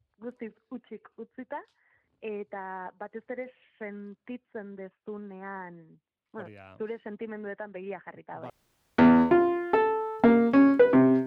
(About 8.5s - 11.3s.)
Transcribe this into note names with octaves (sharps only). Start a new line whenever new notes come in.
E2
F4
A4
A#3
C#4
B4
C3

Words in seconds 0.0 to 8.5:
guztiz utxik utzita, eta batez ere sentitzen dezunean Bueno, zure sentimenduetan begia jarrita bai.